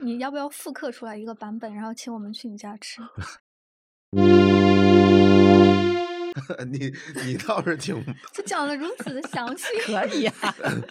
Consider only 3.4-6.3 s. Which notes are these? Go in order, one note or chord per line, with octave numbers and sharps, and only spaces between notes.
G2 F4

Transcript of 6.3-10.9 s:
你你倒是挺，就讲的如此的详细。可以啊，